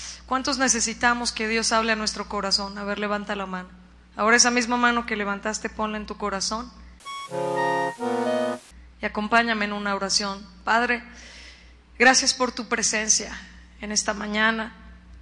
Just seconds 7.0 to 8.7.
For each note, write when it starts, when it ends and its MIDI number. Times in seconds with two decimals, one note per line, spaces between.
7.06 7.26 85
7.30 7.88 49
7.30 7.88 53
7.57 7.91 82
8.00 8.54 46
8.00 8.54 59
8.00 8.23 70
8.25 8.52 75